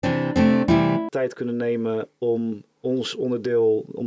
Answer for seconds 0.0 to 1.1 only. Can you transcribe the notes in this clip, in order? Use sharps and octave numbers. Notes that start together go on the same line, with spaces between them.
C3 E3 C4 D4
C3 A3 C4
C3 E3 G3 E4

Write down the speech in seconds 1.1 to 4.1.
tijd kunnen nemen om, ons onderdeel om